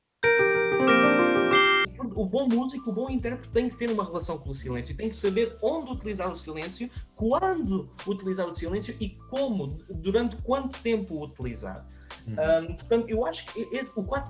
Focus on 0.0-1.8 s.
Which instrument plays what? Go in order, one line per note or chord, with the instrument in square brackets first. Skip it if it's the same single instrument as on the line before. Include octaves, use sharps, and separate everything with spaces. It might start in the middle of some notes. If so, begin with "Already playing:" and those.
[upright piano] A#4 [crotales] G6 A#6 D7
[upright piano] G4
A#4
G4
C4
[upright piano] A#3 [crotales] D6 F6 A#6 D7
[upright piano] D4
F4
G4
[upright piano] G4 [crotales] D6 G6 C7 G7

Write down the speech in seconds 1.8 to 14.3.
o bom músico, o bom intérprete tem que ter uma relação com o silêncio, tem que saber onde utilizar o silêncio, quando utilizar o silêncio e como, durante quanto tempo o utilizar. Um, portanto, eu acho que e- o 4